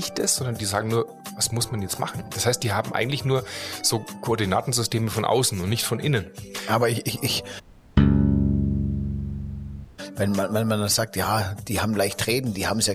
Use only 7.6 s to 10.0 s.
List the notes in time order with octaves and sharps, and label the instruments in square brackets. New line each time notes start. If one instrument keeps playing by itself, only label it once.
[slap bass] C#2 F#2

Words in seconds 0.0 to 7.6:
ich das, sondern die sagen nur, was muss man jetzt machen? Das heißt, die haben eigentlich nur so Koordinatensysteme von außen und nicht von innen. Aber ich, ich, ich